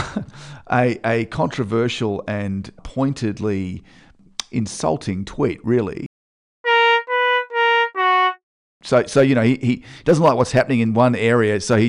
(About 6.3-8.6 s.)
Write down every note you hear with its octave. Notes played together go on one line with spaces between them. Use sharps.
A#4
B4
A#4
F#4